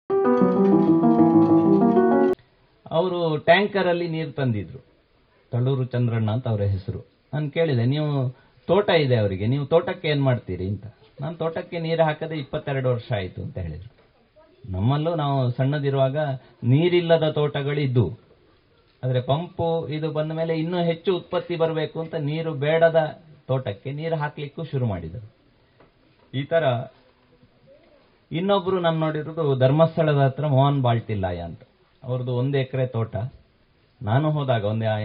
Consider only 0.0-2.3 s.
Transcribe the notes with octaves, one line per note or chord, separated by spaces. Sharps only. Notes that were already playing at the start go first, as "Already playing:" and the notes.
G4
B3
F#3
G3
E3
E3
A#3
E3
A2
E3
G3
A#3
F#4
C#4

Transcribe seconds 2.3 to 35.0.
ಅವರು ಟ್ಯಾಂಕರ್ ಅಲ್ಲಿ ನೀರು ತಂದಿದ್ರು. ತಳೂರು ಚಂದ್ರಣ್ಣ ಅಂತ ಅವರ ಹೆಸರು. ನಾನು ಕೇಳಿದೆ, ನೀವು ತೋಟ ಇದೆ ಅವರಿಗೆ, ನೀವು ತೋಟಕ್ಕೆ ಏನ್ ಮಾಡ್ತೀರಿ ಅಂತ. ನಾನು ತೋಟಕ್ಕೆ ನೀರು ಹಾಕದೆ ಇಪ್ಪತ್ತೆರಡು ವರ್ಷ ಆಯಿತು ಅಂತ ಹೇಳಿದ್ರು. ನಮ್ಮಲ್ಲೂ ನಾವು ಸಣ್ಣದಿರುವಾಗ ನೀರಿಲ್ಲದ ತೋಟಗಳಿದ್ದು. ಆದರೆ ಪಂಪು ಇದು ಬಂದ ಮೇಲೆ ಇನ್ನೂ ಹೆಚ್ಚು ಉತ್ಪತ್ತಿ ಬರಬೇಕು ಅಂತ ನೀರು ಬೇಡದ ತೋಟಕ್ಕೆ ನೀರು ಹಾಕಲಿಕ್ಕೂ ಶುರು ಮಾಡಿದರು. ಈ ಥರ ಇನ್ನೊಬ್ರು ನಾನು ನೋಡಿರೋದು ಧರ್ಮಸ್ಥಳದ ಹತ್ರ ಮೋಹನ್ ಬಾಳ್ತಿಲ್ಲಾಯ ಅಂತ. ಅವ್ರದ್ದು ಒಂದು ಎಕರೆ ತೋಟ. ನಾನು ಹೋದಾಗ ಒಂದು